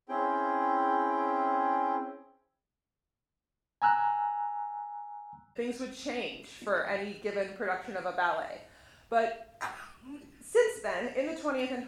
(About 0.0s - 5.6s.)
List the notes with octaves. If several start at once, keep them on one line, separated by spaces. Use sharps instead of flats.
C4 C#4 E4 G#4 G5
G#5 A#5 E6 F#6